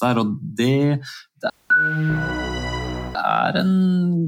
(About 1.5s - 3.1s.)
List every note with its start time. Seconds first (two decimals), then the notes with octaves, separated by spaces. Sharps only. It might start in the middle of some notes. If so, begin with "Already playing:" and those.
1.70 D#3 F#6
2.10 B1 B5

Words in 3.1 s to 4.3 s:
er en